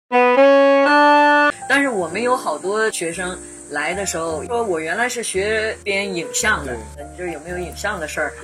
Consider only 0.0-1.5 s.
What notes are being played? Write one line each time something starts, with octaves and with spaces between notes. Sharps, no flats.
B3
C#4
D4